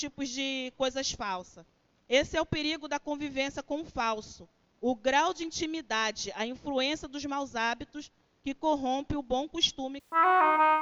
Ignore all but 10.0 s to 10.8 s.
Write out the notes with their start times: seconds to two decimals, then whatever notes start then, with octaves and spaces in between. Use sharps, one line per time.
10.13 E4
10.24 F#4
10.41 D#4
10.58 D#4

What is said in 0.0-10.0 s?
tipos de coisas falsas. Esse é o perigo da convivência com o falso. O grau de intimidade, a influência dos maus hábitos que corrompe o bom costume